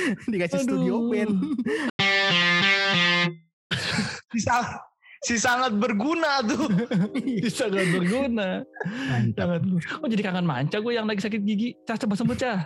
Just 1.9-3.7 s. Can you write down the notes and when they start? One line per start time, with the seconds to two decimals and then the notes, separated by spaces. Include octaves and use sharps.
2.00 G3
2.31 F3
2.62 G3
2.94 F3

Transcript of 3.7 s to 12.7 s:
si, sang- si sangat berguna tuh Bisa gak berguna. Mantap. Sangat Oh jadi kangen manca gue yang lagi sakit gigi. Cah coba sembuh cah.